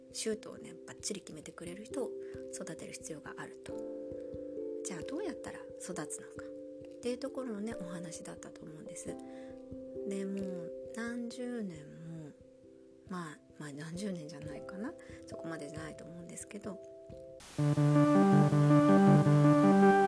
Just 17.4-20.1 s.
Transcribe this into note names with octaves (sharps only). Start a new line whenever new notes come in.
D3
D3
D4
G3
D3
D3
D4
G3
D3
D3
D4
G3
G4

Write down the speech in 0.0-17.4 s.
シュートをねバッチリ決めてくれる人を育てる必要があると。じゃあどうやったら育つのか。っていうところのねお話だったと思うんです。でもう何十年もまあまあ何十年じゃないかな。そこまでじゃないと思うんですけど